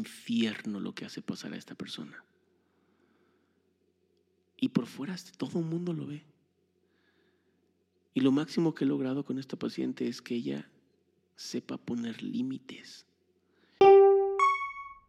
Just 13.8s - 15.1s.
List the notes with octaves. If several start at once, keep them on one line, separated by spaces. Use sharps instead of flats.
G4
C#6